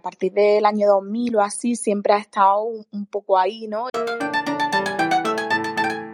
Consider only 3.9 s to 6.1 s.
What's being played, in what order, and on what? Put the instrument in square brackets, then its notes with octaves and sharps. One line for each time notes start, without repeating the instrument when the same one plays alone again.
[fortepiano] A#3 [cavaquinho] E5
[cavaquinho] F5
[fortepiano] D4 [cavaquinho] G5
[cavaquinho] A5
[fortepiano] D4 [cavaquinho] A#5
[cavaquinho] A5
[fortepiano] G3 [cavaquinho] A5
[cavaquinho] G#5
[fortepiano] E3 [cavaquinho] G5
[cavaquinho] F#5
[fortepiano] A3 [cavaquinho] E5
[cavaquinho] G#5
[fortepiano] A2 [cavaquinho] A5
[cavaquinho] A5
[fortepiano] A2 [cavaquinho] A5
[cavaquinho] G5
G#5